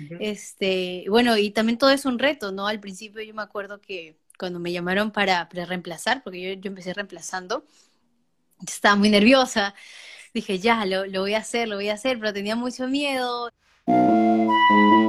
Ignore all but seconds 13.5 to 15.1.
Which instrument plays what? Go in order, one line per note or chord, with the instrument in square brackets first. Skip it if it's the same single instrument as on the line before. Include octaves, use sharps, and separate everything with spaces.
[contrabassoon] B1 [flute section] F5
[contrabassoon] A2
[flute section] B5
[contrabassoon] G#2
A2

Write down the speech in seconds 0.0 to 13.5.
Este, bueno, y también todo es un reto, ¿no? Al principio yo me acuerdo que cuando me llamaron para, para reemplazar, porque yo, yo empecé reemplazando, estaba muy nerviosa dije, ya, lo, lo, voy a hacer, lo voy a hacer, pero tenía mucho miedo